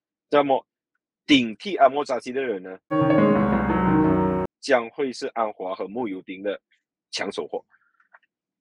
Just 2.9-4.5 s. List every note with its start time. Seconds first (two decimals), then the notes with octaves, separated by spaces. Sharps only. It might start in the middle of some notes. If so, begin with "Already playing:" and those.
Already playing: D#3 C#5
3.01 D#3
3.10 C#5
3.18 G#3
3.35 C2
3.53 C2
3.70 F#3
3.87 D#3
4.04 F#2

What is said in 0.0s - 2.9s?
那么顶替阿莫扎西的人呢？